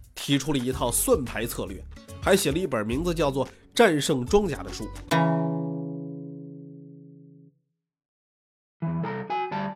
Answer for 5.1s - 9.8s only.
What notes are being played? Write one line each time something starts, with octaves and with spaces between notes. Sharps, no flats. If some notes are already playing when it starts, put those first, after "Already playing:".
C#3 E3 A#5
E2 E3
C2 A4 A5 A#5
F#4 G#5
D2 G3 A5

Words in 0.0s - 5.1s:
提出了一套算牌策略，还写了一本名字叫做《战胜庄家》的书，